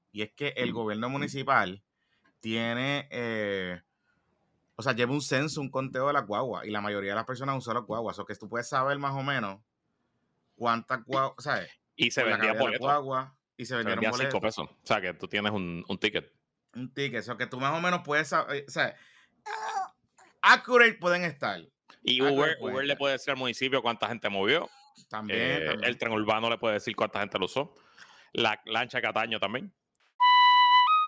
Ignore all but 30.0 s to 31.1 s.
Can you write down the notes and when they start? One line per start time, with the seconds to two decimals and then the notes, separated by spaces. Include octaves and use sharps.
30.20 B5
30.87 D#6